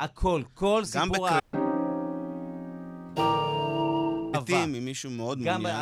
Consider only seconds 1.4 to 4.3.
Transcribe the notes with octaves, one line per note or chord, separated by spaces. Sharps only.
F3 C4 C#4 D#4 G4
A1 D3 E4 A#4 G5 A#5 D6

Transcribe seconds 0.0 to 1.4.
הכל, כל גם סיפור אהבה.